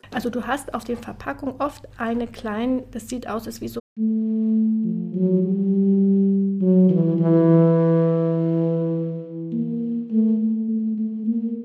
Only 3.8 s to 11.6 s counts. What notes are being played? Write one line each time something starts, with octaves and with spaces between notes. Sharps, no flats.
A3
F3
F#3
G3
F#3
E3
E3
A#3
A3
A3
A3
A#3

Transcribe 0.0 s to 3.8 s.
Also du hast auf den Verpackungen oft eine kleine, das sieht aus ist wie so